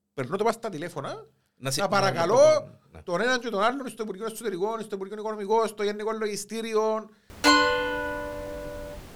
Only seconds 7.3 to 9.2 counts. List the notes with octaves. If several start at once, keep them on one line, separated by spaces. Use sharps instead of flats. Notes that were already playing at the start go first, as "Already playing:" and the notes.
D4 B4 C6